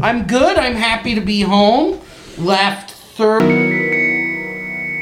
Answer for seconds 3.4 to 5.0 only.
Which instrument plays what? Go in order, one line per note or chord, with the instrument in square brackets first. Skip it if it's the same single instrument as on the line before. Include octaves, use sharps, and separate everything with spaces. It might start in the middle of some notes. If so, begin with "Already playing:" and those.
Already playing: [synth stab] D#3 F#3 B3 E4 A#4
[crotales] C#7
B6
C#7